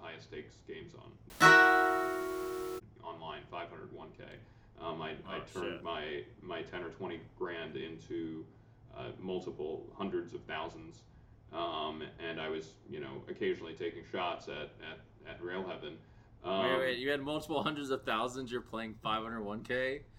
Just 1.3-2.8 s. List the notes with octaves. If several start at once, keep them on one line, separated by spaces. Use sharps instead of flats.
E4 F#4 A#4 E5